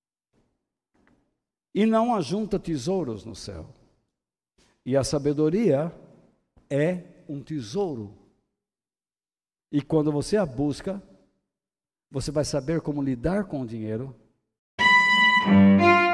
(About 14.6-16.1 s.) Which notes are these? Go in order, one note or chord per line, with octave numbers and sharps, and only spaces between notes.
B5
G2
F4